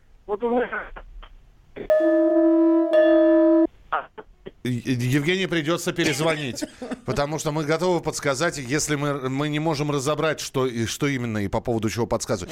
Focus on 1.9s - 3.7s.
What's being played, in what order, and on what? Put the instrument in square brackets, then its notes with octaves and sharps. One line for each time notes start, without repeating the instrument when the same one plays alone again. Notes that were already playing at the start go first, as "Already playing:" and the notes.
Already playing: [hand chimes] D#5
[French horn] E4
E4
[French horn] E4 [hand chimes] D#5